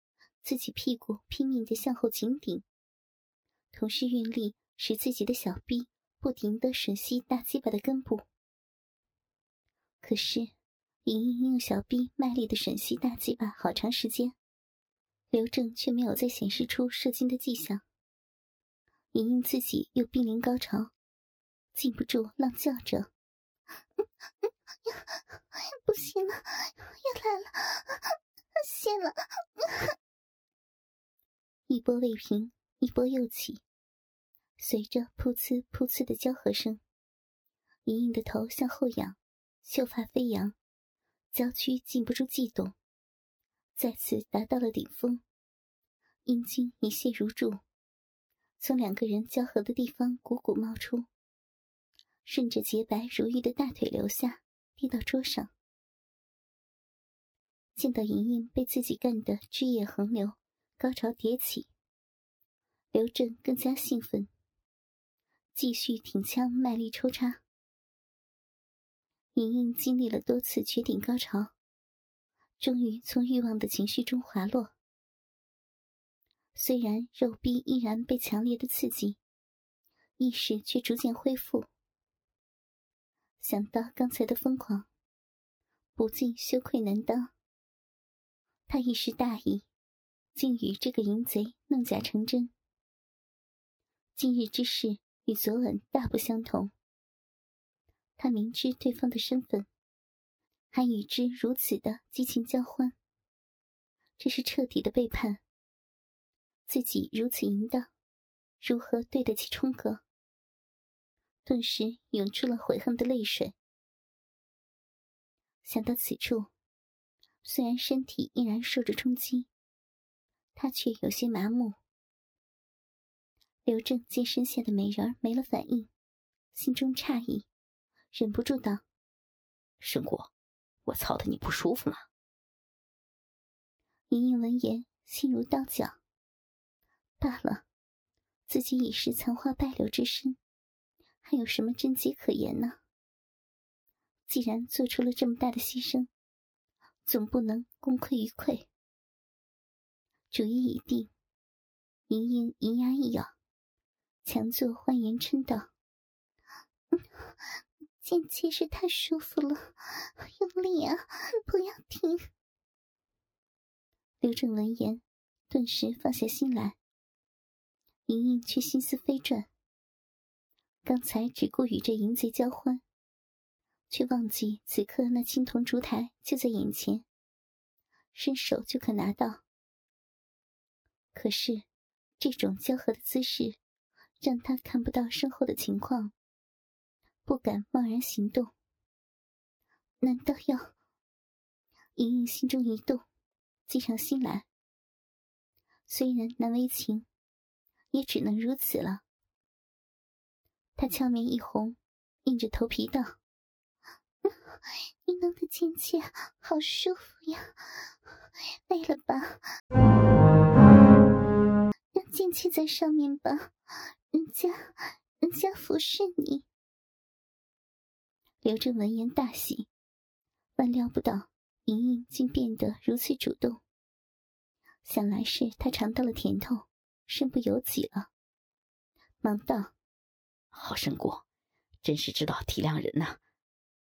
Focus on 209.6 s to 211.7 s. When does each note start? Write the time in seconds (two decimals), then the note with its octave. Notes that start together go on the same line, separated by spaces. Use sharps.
209.75 A1 G#2 F3 C4
210.17 D#3
210.54 F1 G2 C#3 G#3 C4 C#4
211.06 G#3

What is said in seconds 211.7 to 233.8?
让剑气在上面吧，人家，人家服侍你。刘正闻言大喜，万料不到莹莹竟变得如此主动，想来是他尝到了甜头，身不由己了，忙道：“好胜过，真是知道体谅人呐。”